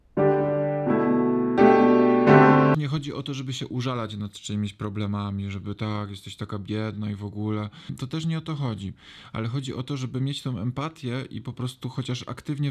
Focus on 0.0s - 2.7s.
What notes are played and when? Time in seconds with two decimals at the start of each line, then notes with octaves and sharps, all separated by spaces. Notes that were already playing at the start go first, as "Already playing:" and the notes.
0.17 D3 G3 D4 G4
0.86 B2 A3 E4
1.58 B2 A3 D4 G4
2.27 D3 A3 C4 G4